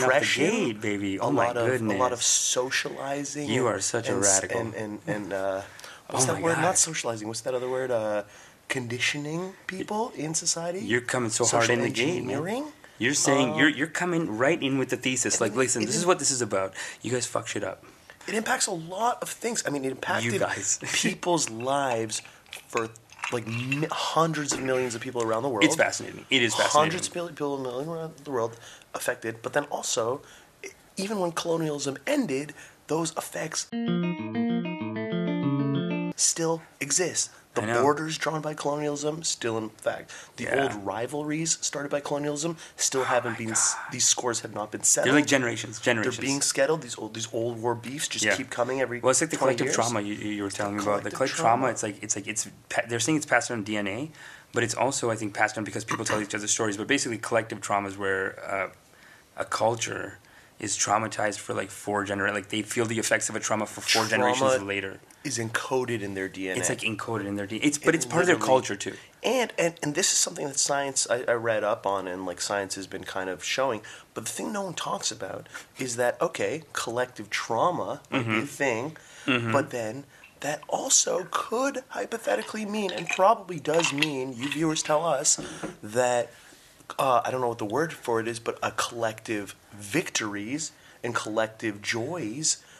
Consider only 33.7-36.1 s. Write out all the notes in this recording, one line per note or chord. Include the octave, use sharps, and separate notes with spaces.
A#3
F3
D#4
A2
A#3
F3
D#4
A2
A3
F3
D4
C#3
A3
F3
D4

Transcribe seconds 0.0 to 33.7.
off the gate, baby. Oh a my lot of, goodness. A lot of socializing. You are such a and s- radical. And and and uh, what's Oh that word? God. Not socializing. What's that other word? Uh, conditioning people in society. You're coming so hard in the gate, man. You're saying Uh, you're you're coming right in with the thesis. Like, listen, it this is what this is about. You guys fuck shit up. It impacts a lot of things. I mean, it impacted people's lives for like hundreds of millions of people around the world. It's fascinating. It is fascinating. Hundreds of people million around the world affected, but then also, even when colonialism ended, those effects